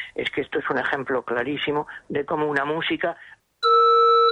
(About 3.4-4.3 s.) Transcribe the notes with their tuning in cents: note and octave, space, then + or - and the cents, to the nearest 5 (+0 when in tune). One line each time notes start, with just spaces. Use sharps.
A#4 +0 E6 +0